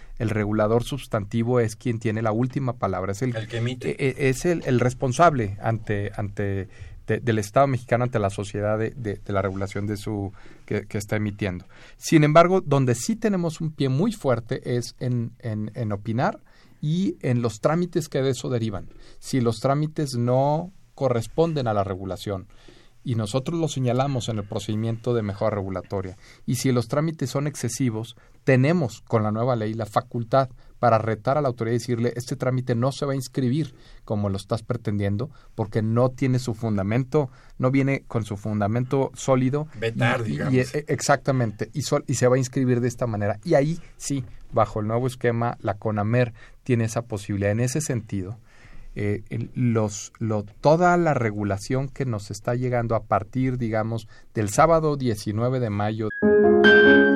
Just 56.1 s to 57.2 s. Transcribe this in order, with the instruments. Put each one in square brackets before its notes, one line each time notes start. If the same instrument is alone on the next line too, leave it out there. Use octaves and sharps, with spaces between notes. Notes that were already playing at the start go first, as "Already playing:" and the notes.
Already playing: [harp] G#6
[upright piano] G#3
F4
[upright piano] G#3 [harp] G6
[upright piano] C#4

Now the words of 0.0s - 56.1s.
el regulador sustantivo es quien tiene la última palabra, es el, El que emite. eh, eh, es el, el responsable ante ante de- del Estado mexicano ante la sociedad de, de- de la regulación de su que, que está emitiendo. Sin embargo, donde sí tenemos un pie muy fuerte es en, en, en opinar y en los trámites que de eso derivan. Si los trámites no corresponden a la regulación, y nosotros lo señalamos en el procedimiento de mejora regulatoria. Y si los trámites son excesivos, tenemos con la nueva ley la facultad para retar a la autoridad y decirle este trámite no se va a inscribir como lo estás pretendiendo porque no tiene su fundamento, no viene con su fundamento sólido. Vetar, Y- digamos. y, eh, exactamente, y, sol- y se va a inscribir de esta manera. Y ahí sí, bajo el nuevo esquema, la CONAMER tiene esa posibilidad. En ese sentido, eh, toda la regulación que nos está llegando a partir, digamos, del sábado 19 de mayo